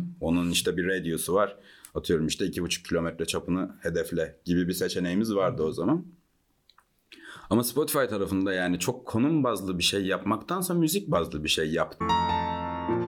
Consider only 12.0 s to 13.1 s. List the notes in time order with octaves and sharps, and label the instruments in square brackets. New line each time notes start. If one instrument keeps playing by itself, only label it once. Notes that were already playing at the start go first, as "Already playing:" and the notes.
Already playing: [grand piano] F2 E3 A3 C#6
A#5
A5
A#2 F3